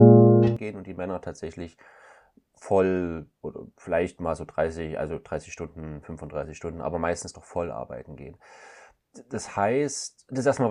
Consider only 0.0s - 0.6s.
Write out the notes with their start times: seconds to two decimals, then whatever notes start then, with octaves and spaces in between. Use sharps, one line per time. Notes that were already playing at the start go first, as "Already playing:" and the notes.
Already playing: A#2 G#3